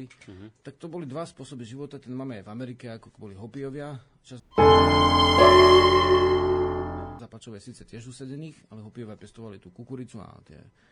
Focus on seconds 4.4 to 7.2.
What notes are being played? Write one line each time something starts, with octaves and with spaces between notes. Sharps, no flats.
F1 F2 D3 A4 G#5 C6
F#4 C#5 D5 E5